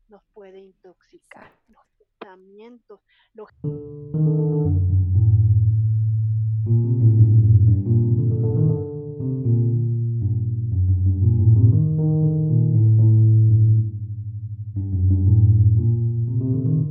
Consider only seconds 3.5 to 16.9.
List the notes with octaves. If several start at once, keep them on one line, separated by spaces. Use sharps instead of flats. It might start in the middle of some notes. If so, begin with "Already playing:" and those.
D3
D#3
D3
D3
D3
F#2
G2
A2
A#2
C3
A2
G2
F#2
G2
A#2
C3
D3
D3
D3
D#3
D3
C3
A#2
G2
F#2
G2
G2
A#2
A2
C3
D#3
D#3
D3
A#2
A2
A2
G2
G2
F#2
G2
A2
A#2
C3
C3
D3
D#3